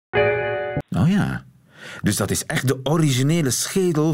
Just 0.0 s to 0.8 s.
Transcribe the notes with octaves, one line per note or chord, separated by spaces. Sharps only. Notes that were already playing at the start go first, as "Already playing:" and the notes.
F#4 G#4 D5